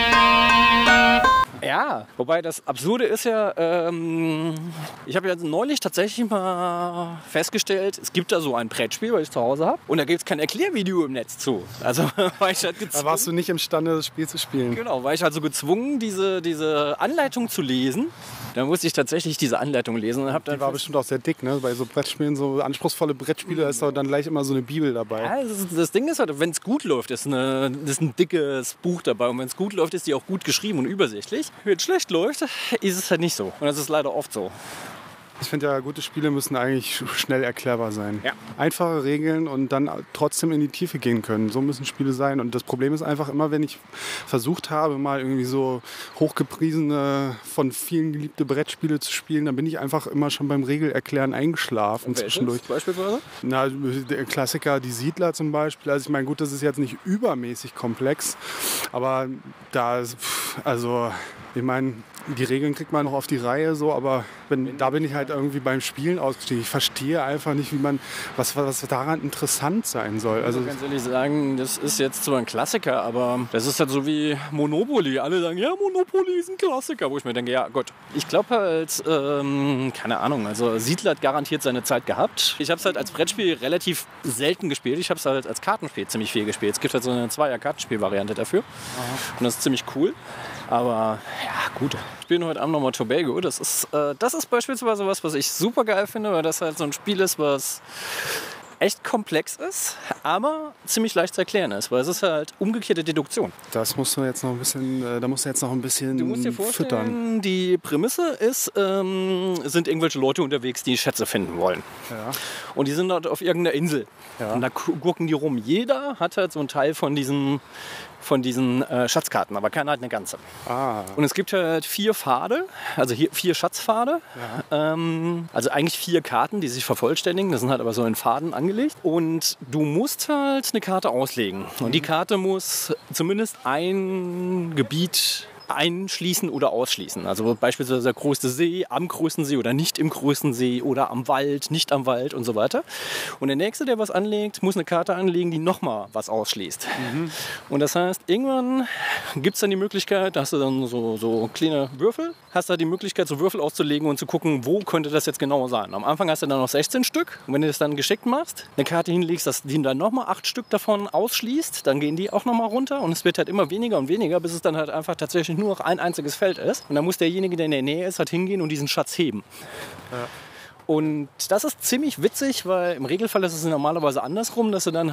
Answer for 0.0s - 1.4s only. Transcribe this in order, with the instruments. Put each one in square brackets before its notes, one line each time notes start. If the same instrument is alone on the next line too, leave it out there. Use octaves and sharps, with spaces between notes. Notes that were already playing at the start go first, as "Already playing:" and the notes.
Already playing: [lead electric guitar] A#3
[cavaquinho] C5 D#5
C5
D#5 F#5
C5